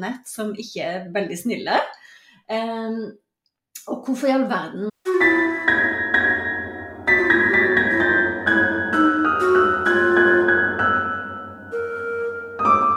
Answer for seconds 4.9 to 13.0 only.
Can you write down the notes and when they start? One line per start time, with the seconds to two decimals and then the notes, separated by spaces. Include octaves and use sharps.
5.06 F#4
5.14 F4
5.21 E4 A6 B6
5.68 G#6 A#6
6.14 G#6 A#6
7.07 F#4 A6 B6
7.17 F4
7.27 E4 G#6 A#6
7.36 F4
7.49 G4
7.53 F#4 A6 B6
7.77 G#6 A#6
7.91 E4
8.00 F4 G6 A6
8.46 E4 F#6 G#6
8.93 D#4 E6 F#6
9.25 D#6 F6
9.40 F#4
9.55 E6 F#6
9.86 F4 F#6 G#6
10.17 F#6 G#6
10.48 F#6 G#6
10.79 E6 F#6
11.72 A#4
12.59 D#6
12.65 D6 E6